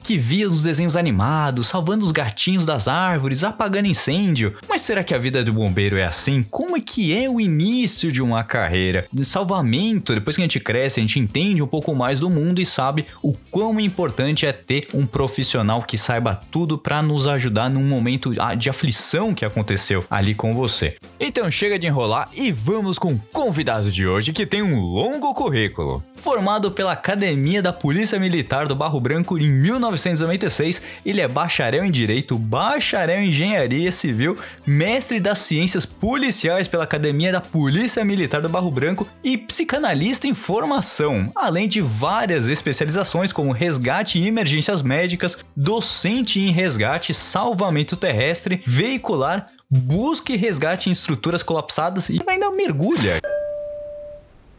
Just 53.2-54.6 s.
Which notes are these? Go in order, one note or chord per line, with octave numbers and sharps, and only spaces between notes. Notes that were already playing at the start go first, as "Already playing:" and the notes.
D5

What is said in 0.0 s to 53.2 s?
Que via os desenhos animados, salvando os gatinhos das árvores, apagando incêndio. Mas será que a vida do bombeiro é assim? Como é que é o início de uma carreira de salvamento? Depois que a gente cresce, a gente entende um pouco mais do mundo e sabe o quão importante é ter um profissional que saiba tudo para nos ajudar num momento de aflição que aconteceu ali com você. Então chega de enrolar e vamos com o convidado de hoje que tem um longo currículo. Formado pela Academia da Polícia Militar do Barro Branco em 1996, ele é bacharel em Direito, bacharel em Engenharia Civil, mestre das Ciências Policiais pela Academia da Polícia Militar do Barro Branco e psicanalista em formação, além de várias especializações como resgate e emergências médicas, docente em resgate, salvamento terrestre, veicular, busca e resgate em estruturas colapsadas e ainda mergulha,